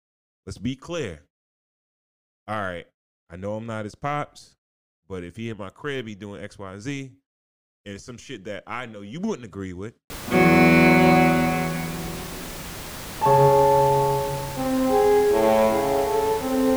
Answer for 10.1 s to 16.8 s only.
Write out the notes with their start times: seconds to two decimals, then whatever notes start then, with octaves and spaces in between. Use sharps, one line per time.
10.29 E2 F#3
13.21 C#3 A5
14.57 C4
14.90 G#4
15.31 A2
15.71 C#3
16.07 A4
16.41 C4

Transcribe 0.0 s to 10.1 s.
let's be clear. All right, I know I'm not his pops, but if he in my crib, he doing X, Y, and Z, and it's some shit that I know you wouldn't agree with,